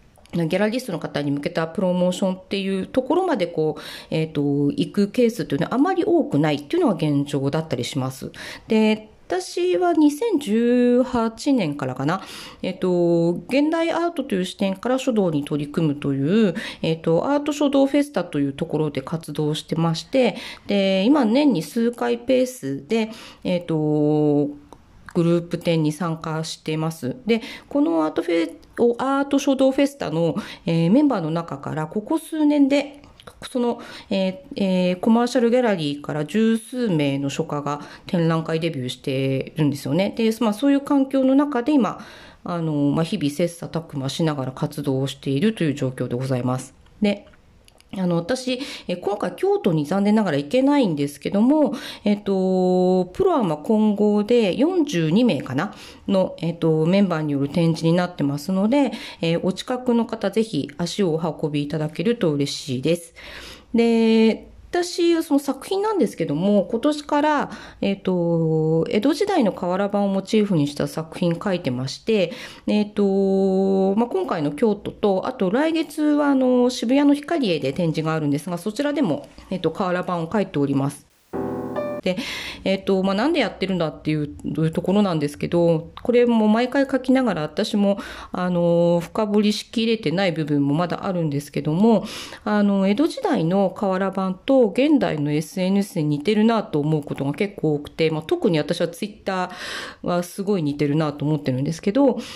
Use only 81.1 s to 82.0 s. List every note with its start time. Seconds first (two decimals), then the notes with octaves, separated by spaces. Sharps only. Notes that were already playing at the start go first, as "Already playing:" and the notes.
81.33 E1 E2 B2 G3 C4
81.76 D5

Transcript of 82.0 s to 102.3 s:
で、えっ、と、まあ、なんでやってるんだっていうところなんですけど、これも毎回書きながら、私も、あの、深掘りしきれてない部分もまだあるんですけども、あの、江戸時代の瓦版と現代の SNS に似てるなと思うことが結構多くて、まあ、特に私はツイッターはすごい似てるなと思ってるんですけど、